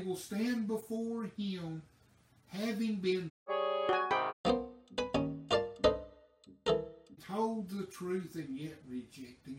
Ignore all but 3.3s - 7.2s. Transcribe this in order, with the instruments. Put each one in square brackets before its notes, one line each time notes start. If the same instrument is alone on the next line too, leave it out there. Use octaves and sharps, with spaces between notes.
[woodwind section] G3 G#4 C#5
[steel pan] F#4 G#5
[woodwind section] G#2 C3 D#3 [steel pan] G#4 G5 B5
[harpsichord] F3 A#3 B3 C5
B4 G#5 B5
D#2 C#4 G#5
F4 A#4 D5 F5 A5
D4 D#4 A4 B4 C5 D#5
E3 A4 A#4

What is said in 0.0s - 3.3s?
will stand before Him having been